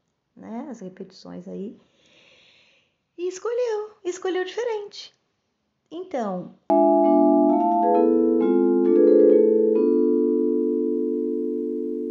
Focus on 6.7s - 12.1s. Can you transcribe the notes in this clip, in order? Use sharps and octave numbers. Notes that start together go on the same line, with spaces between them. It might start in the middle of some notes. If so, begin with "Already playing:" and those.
Already playing: G#3 D4 F4 E5 G#5
G#3 B3 D4 F4
A3 E4 F5 A5
F5 A5
F5 A5
G#4 B4
B3 E4 A4
G#3 C4 F4
A3 D4 F4 A4
G#4 B4
A4 C5
G#4 B4
A3 E4 A4
B3 D4 F4